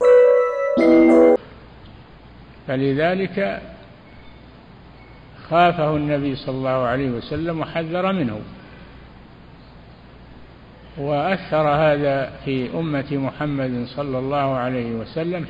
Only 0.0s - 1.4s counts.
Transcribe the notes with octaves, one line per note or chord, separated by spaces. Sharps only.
B4 C#5 D5 E6 B6
B3 E4 G4 D#5 C7
G#4 B4 C#5 D5 E5 G5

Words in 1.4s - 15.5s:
فلذلك خافه النبي صلى الله عليه وسلم وحذر منه. وأثر هذا في أمة محمد صلى الله عليه وسلم